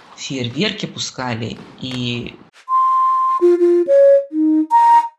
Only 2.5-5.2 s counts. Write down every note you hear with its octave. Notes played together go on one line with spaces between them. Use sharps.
C6
F4
F4
C#5
D#4
A#5